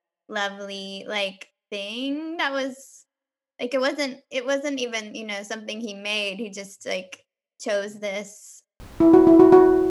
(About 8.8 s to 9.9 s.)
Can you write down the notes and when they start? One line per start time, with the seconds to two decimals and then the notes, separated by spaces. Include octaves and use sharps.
9.00 E4
9.13 F#4
9.27 E4
9.40 F#4
9.52 F#4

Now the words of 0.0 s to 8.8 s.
lovely like thing that was like it wasn't it wasn't even you know something he made he just like chose this